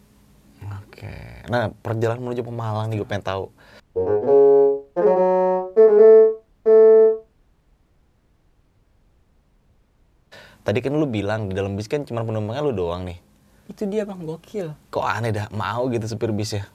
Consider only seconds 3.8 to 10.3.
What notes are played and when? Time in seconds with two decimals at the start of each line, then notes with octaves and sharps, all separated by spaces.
3.95 F#2
4.06 G#2
4.22 B2
4.27 C#3
4.96 F3
5.01 G#3
5.06 F#3
5.16 F#3
5.76 A3
5.87 G#3
5.98 A3
6.66 A3